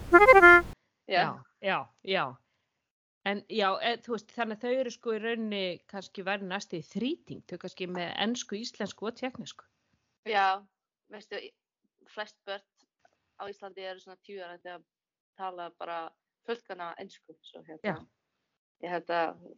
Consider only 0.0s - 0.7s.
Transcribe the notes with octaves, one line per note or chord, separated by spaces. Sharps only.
F4
G#4
C5
G4
F4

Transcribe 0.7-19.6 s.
Já, já, já. já. En já, e, þú veist, þannig að þau eru sko í rauninni kannski verið næstu í þrýting, þau kannski með ennsku, íslensku og tjeknisku. já, veistu, flest börn á Íslandi eru svona tjúðar að tala bara fullkana ennsku, svo hérna. Já. Ég held að